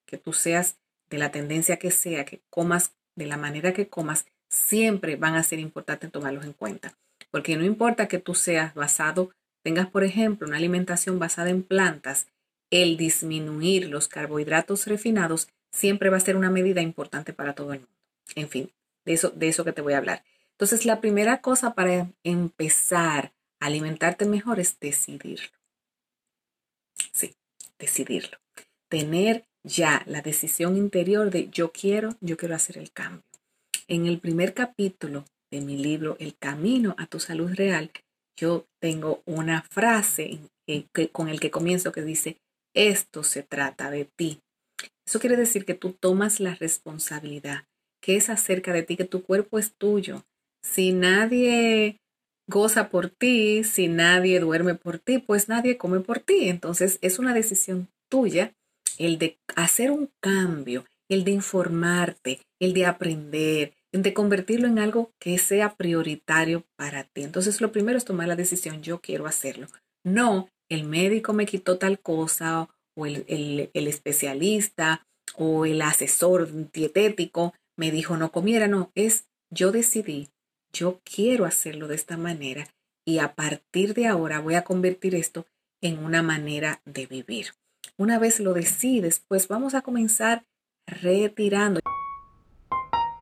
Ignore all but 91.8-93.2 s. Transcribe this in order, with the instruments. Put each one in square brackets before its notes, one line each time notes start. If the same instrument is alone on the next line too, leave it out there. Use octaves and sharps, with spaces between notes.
[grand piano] C#6
C6
A#5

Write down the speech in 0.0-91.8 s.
que tú seas de la tendencia que sea, que comas de la manera que comas, siempre van a ser importantes tomarlos en cuenta. Porque no importa que tú seas basado, tengas por ejemplo una alimentación basada en plantas, el disminuir los carbohidratos refinados siempre va a ser una medida importante para todo el mundo. En fin, de eso, de eso que te voy a hablar. Entonces, la primera cosa para empezar a alimentarte mejor es decidirlo. Sí, decidirlo. Tener ya la decisión interior de yo quiero, yo quiero hacer el cambio. En el primer capítulo de mi libro El Camino a tu Salud Real, yo tengo una frase con el que comienzo que dice, esto se trata de ti. Eso quiere decir que tú tomas la responsabilidad que es acerca de ti, que tu cuerpo es tuyo. Si nadie goza por ti, si nadie duerme por ti, pues nadie come por ti. Entonces es una decisión tuya el de hacer un cambio, el de informarte, el de aprender, el de convertirlo en algo que sea prioritario para ti. Entonces lo primero es tomar la decisión, yo quiero hacerlo. No, el médico me quitó tal cosa o el, el especialista o el asesor dietético me dijo no comiera, no, es yo decidí, yo quiero hacerlo de esta manera y a partir de ahora voy a convertir esto en una manera de vivir. Una vez lo decides, pues vamos a comenzar retirando.